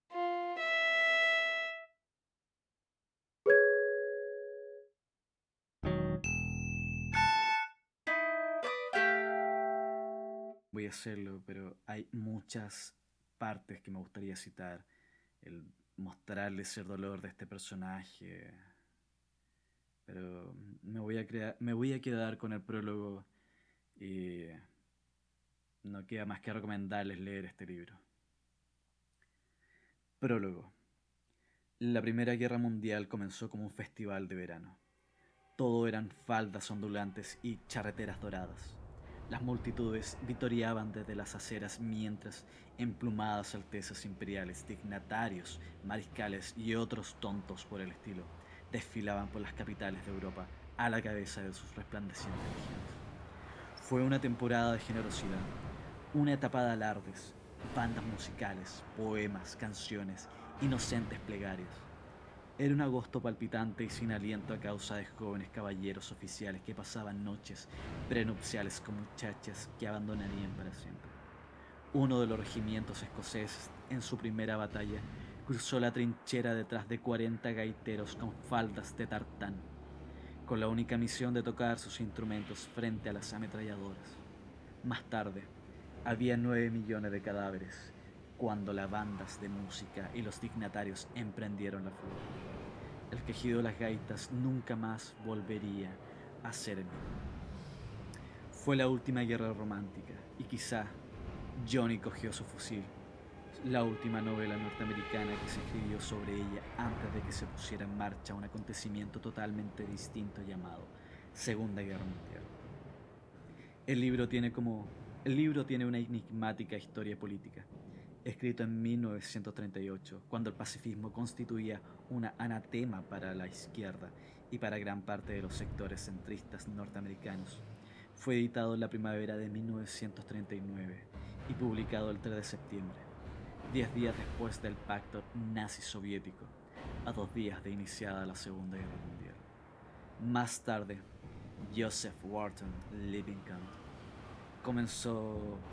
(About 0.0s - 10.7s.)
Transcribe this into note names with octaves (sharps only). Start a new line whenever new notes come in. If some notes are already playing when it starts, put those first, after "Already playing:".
F4
E5
G#4 B4 C#5 G#6
E1 D#3 F#3
E1 E7
A5 F#6 C#7
D#4 E4 D#5
B4 D5 G5 D#6
A3 G4 F5 G5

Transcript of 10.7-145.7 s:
voy a hacerlo, pero hay muchas partes que me gustaría citar. El mostrarles el dolor de este personaje, pero me voy a, crear, me voy a quedar con el prólogo y no queda más que recomendarles leer este libro. Prólogo. La Primera Guerra Mundial comenzó como un festival de verano. Todo eran faldas ondulantes y charreteras doradas. Las multitudes vitoreaban desde las aceras mientras emplumadas altezas imperiales, dignatarios, mariscales y otros tontos por el estilo desfilaban por las capitales de Europa a la cabeza de sus resplandecientes legiones. Fue una temporada de generosidad, una etapa de alardes, bandas musicales, poemas, canciones, inocentes plegarias. Era un agosto palpitante y sin aliento a causa de jóvenes caballeros oficiales que pasaban noches prenupciales con muchachas que abandonarían para siempre. Uno de los regimientos escoceses, en su primera batalla, cruzó la trinchera detrás de 40 gaiteros con faldas de tartán, con la única misión de tocar sus instrumentos frente a las ametralladoras. Más tarde, había 9 millones de cadáveres cuando las bandas de música y los dignatarios emprendieron la fuga. El quejido de las gaitas nunca más volvería a ser. Fue la última guerra romántica y quizá Johnny cogió su fusil la última novela norteamericana que se escribió sobre ella antes de que se pusiera en marcha un acontecimiento totalmente distinto llamado Segunda Guerra Mundial. El libro tiene como el libro tiene una enigmática historia política, escrito en 1938, cuando el pacifismo constituía una anatema para la izquierda y para gran parte de los sectores centristas norteamericanos. Fue editado en la primavera de 1939 y publicado el 3 de septiembre diez días después del pacto nazi-soviético, a dos días de iniciada la Segunda Guerra Mundial. Más tarde, Joseph Wharton Livingstone comenzó